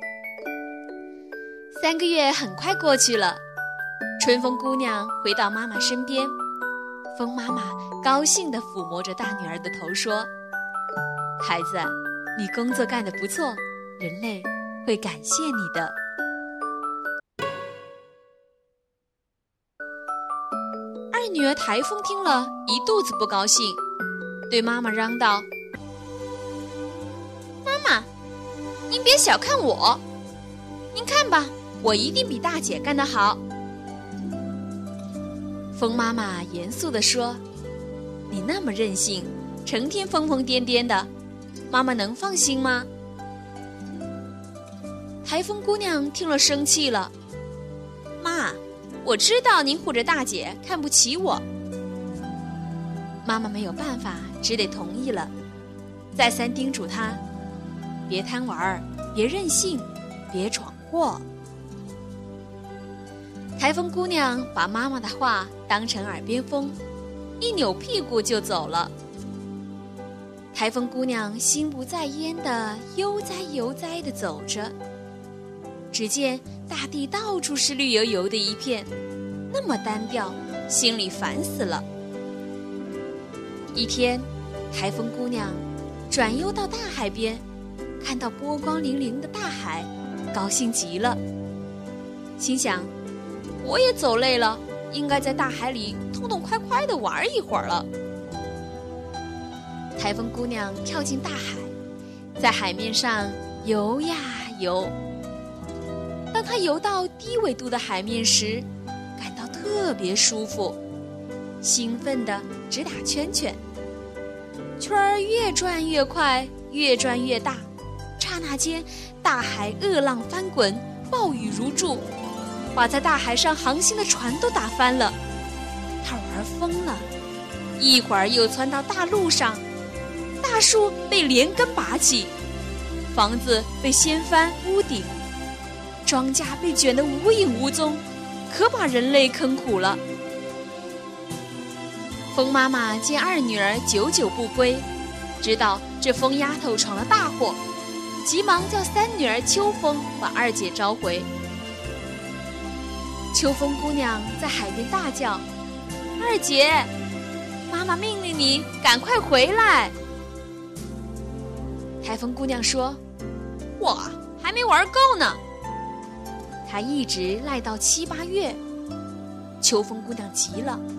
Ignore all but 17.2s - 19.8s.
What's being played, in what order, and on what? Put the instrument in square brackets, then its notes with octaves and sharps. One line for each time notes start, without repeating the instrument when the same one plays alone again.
[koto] B4 C#5